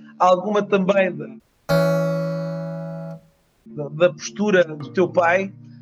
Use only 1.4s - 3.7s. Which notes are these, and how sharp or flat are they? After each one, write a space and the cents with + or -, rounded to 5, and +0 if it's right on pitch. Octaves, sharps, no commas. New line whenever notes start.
E3 +0 C#4 +15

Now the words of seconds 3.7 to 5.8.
da postura do teu pai,